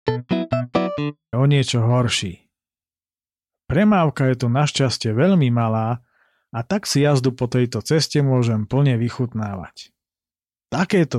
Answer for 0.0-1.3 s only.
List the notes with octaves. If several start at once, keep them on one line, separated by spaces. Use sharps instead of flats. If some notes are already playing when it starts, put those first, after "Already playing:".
B2 A4
F#3 B3 E4
B2 E5
F#3 B3 E4 D5
D3